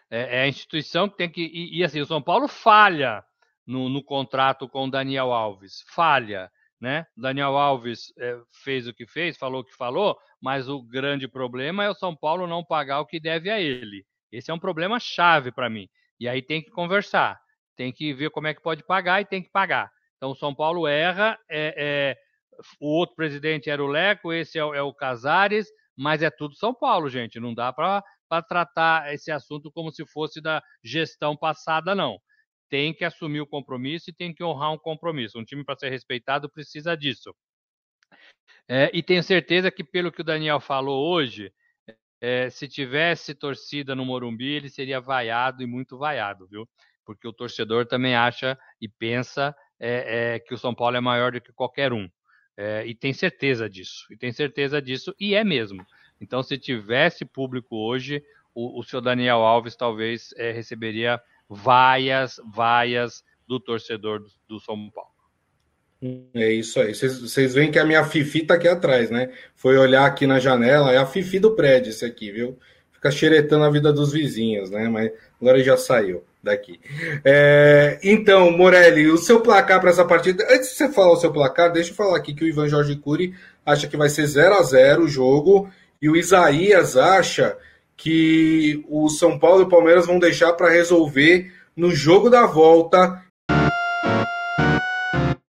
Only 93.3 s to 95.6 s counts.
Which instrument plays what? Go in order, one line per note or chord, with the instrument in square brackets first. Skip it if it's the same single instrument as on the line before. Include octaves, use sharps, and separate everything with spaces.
[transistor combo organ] D#2 D3 F#3 A3 F5
A2 F#3 A#3 C#4 E4
D#2 D3 F#3 A#3 F#5
D2 C3 F3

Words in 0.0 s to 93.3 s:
É, é a instituição que tem que. E, e, assim, o São Paulo falha no, no contrato com o Daniel Alves. Falha né? Daniel Alves é, fez o que fez, falou o que falou, mas o grande problema é o São Paulo não pagar o que deve a ele. Esse é um problema chave para mim. E aí tem que conversar, tem que ver como é que pode pagar e tem que pagar. Então São Paulo erra, é, é, o outro presidente era o Leco, esse é, é o Casares, mas é tudo São Paulo, gente. Não dá para tratar esse assunto como se fosse da gestão passada, não tem que assumir o compromisso e tem que honrar um compromisso. Um time para ser respeitado precisa disso. É, e tenho certeza que, pelo que o Daniel falou hoje, é, se tivesse torcida no Morumbi, ele seria vaiado e muito vaiado, viu? Porque o torcedor também acha e pensa é, é que o São Paulo é maior do que qualquer um. E tem certeza disso. E tem certeza disso, e é mesmo. Então, se tivesse público hoje, o, o seu Daniel Alves talvez receberia vaias, vaias do torcedor do, do São Paulo. É isso aí. Vocês veem que a minha Fifi tá aqui atrás, né? Foi olhar aqui na janela, é a Fifi do prédio, esse aqui, viu? fica xeretando a vida dos vizinhos, né? Mas agora já saiu daqui. É, então, Morelli, o seu placar para essa partida. Antes de você falar o seu placar, deixa eu falar aqui que o Ivan Jorge Cury acha que vai ser 0 a 0 o jogo e o Isaías acha que o São Paulo e o Palmeiras vão deixar para resolver no jogo da volta